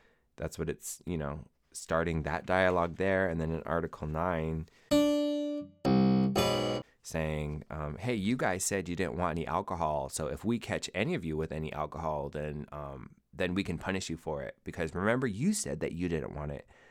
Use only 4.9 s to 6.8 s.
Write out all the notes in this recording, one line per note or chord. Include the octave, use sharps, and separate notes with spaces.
D4
C2
B1 G#2 B4